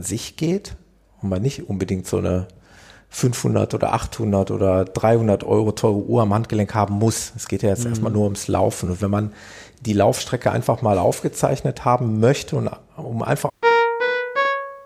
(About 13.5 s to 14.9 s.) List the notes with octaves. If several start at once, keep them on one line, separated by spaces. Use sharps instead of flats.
A#4
B4
C#5